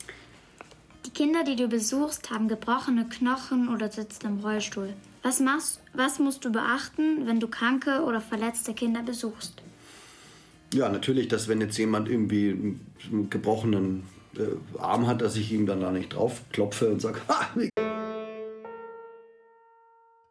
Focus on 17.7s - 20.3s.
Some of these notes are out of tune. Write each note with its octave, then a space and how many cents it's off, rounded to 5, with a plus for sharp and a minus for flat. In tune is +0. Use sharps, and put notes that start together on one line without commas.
A3 -5
A#4 -30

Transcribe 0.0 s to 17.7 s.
Kinder, die du besuchst, haben gebrochene Knochen oder sitzen im Rollstuhl. Was, machst, was musst du beachten, wenn du kranke oder verletzte Kinder besuchst? Ja, natürlich, dass wenn jetzt jemand irgendwie einen gebrochenen äh, Arm hat, dass ich ihm dann da nicht drauf klopfe und sage, ha, wie